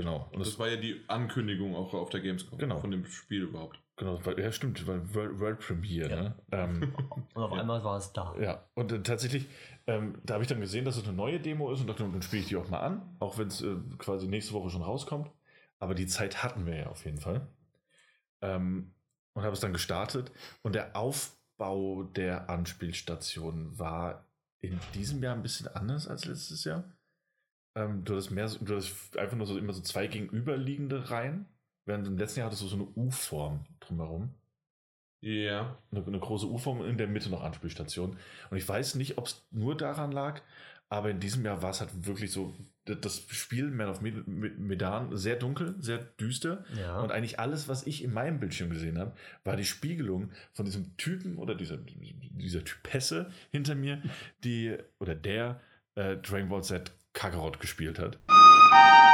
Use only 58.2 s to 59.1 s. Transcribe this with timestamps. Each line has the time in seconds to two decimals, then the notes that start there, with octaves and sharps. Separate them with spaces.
58.31 D#6
58.73 G5 A#5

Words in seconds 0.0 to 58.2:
Genau. Und das war ja die Ankündigung auch auf der Gamescom. Genau. Von dem Spiel überhaupt. Genau, weil, ja stimmt, weil World, World Premiere. Ja. Ne? Ähm, Und auf einmal war es da. Ja, und äh, tatsächlich, ähm, da habe ich dann gesehen, dass es eine neue Demo ist und dachte, dann spiele ich die auch mal an, auch wenn es äh, quasi nächste Woche schon rauskommt. Aber die Zeit hatten wir ja auf jeden Fall. Ähm, und habe es dann gestartet und der Aufbau der Anspielstation war in diesem Jahr ein bisschen anders als letztes Jahr. Ähm, du hattest mehr, so- du hattest einfach nur so immer so zwei gegenüberliegende Reihen, während im letzten Jahr hattest du so eine U-Form drumherum Ja. eine, eine große U-Form und in der Mitte noch Anspielstation. Und ich weiß nicht, ob es nur daran lag, aber in diesem Jahr war es halt wirklich so, das Spiel Man of Med- Med- Medan sehr dunkel, sehr düster. Ja. Und eigentlich alles, was ich in meinem Bildschirm gesehen habe, war die Spiegelung von diesem Typen oder dieser, dieser Typesse hinter mir, die, oder der äh, Dragon Ball Z Kakarot gespielt hat.